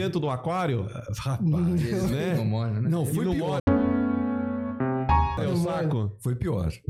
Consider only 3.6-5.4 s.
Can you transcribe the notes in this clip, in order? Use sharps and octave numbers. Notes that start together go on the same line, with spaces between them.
F#2 A3 B3 C#4
C3
D#2 G#5 A#5 C#6